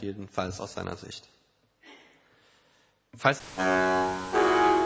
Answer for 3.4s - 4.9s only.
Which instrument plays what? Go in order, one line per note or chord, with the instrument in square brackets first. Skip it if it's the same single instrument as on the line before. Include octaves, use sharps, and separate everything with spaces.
[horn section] F#2
A#2 E4 F#4 G#4